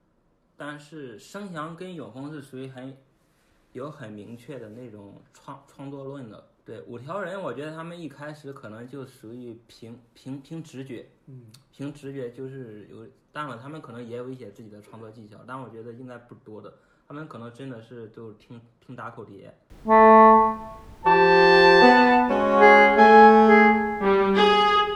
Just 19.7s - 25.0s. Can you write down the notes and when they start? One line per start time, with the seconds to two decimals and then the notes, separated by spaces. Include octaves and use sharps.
19.88 A3
21.05 F3 G4 C5 A5
21.81 B3
22.29 G#3 C#4 F#4
22.60 G#4
22.97 A3 G#5
23.47 G#4
24.02 G3
24.36 G#4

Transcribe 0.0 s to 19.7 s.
但是声翔跟永丰是属于很有很明确的那种创创作论的。对五条人，我觉得他们一开始可能就属于凭凭凭直觉，嗯，凭直觉就是有，当然他们可能也有一些自己的创作技巧，但我觉得应该不多的。他们可能真的是就听听打口碟，